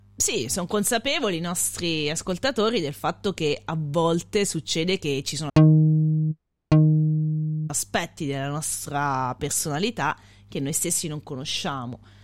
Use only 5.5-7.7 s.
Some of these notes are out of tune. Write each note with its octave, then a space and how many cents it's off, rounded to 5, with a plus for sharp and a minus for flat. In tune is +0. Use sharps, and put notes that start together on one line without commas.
D#3 +0
D#3 -10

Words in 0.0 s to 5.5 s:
sì, sono consapevoli i nostri ascoltatori del fatto che a volte succede che ci sono